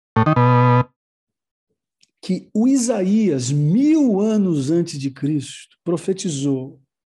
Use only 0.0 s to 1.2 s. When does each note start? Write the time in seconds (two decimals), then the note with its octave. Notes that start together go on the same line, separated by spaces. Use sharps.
0.16 A2
0.26 D#3
0.36 B2